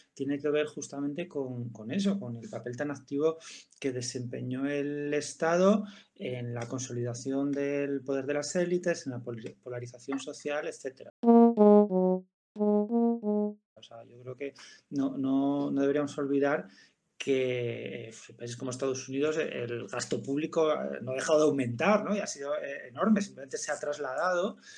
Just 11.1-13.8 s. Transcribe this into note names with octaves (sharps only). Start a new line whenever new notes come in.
A#3
G#3
F#3
G#3
A#3
G#3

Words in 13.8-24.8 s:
O sea, yo creo que no, no, no deberíamos olvidar que en países como Estados Unidos el gasto público eh, no ha dejado de aumentar ¿no? y ha sido eh, enorme, simplemente se ha trasladado